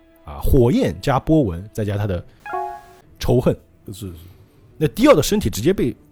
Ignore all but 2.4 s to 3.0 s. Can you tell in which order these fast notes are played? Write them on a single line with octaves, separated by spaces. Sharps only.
G#5 F5 F#4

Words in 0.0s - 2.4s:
啊！火焰加波纹，再加他的